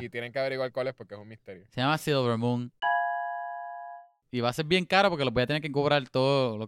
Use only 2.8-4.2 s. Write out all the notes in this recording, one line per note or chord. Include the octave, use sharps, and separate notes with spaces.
F5 G#5 B5 G#6 F#7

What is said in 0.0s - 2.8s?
Y tienen que averiguar cuál es porque es un misterio. Se llama Silver Moon.